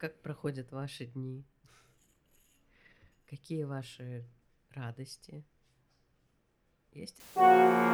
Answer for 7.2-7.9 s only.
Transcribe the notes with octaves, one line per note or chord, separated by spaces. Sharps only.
C#3 F3 A#3 F#4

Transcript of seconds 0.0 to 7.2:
как проходят ваши дни? Какие ваши радости? Есть